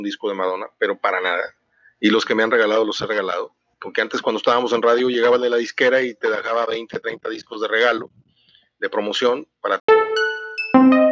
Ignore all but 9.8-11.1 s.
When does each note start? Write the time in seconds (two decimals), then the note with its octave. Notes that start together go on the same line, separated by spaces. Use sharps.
9.88 A4
10.16 F#6
10.58 E7
10.74 C4
10.92 D#5